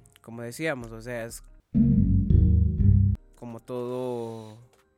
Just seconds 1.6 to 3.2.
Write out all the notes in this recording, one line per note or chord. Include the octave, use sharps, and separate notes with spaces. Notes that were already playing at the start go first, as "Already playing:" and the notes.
C#2 F#3 G#3 A#3
G1 F#2
D#2 G#2 D#3 F#3
C2 G2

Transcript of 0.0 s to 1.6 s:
como decíamos, o sea, es